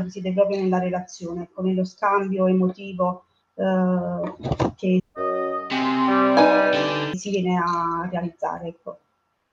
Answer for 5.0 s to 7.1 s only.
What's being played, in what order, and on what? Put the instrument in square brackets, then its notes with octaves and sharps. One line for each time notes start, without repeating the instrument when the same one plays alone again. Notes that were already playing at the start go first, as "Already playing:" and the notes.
[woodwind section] F#2 D#5
[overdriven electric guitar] C3 [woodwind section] G5 G#5 C6
[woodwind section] G3
[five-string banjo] D#4 B4 G#5
[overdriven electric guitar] D3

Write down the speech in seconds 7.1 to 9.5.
si viene a realizzare. Ecco.